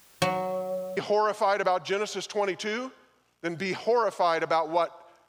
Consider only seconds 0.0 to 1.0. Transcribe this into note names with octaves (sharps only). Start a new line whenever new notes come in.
F#3